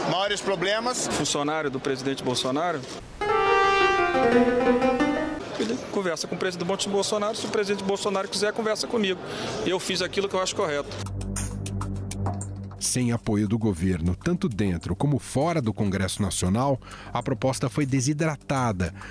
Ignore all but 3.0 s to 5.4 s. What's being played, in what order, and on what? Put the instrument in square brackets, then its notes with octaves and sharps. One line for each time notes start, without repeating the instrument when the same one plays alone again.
[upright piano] G#4
[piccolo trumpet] G4 [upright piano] A4
[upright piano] A#4
G#4
F#4
F4
C4
A#3
B3
B3
C4
B3
C4
D4
D#4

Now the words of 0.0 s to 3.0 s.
maiores problemas. Funcionário do presidente Bolsonaro,